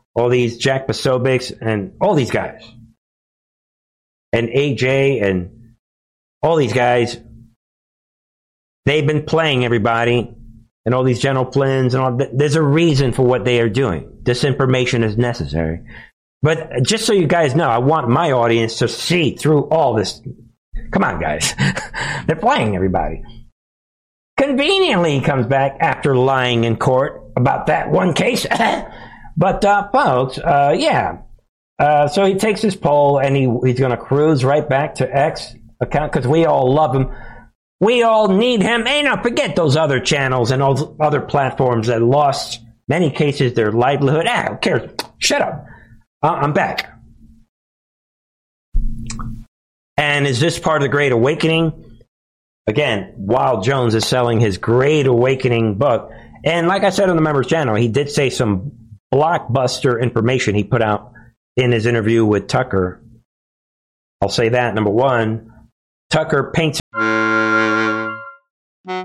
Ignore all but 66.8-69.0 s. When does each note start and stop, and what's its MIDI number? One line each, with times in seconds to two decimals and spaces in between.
66.95 68.16 45
66.95 68.35 73
66.95 68.35 84
66.95 68.35 89
68.88 69.00 54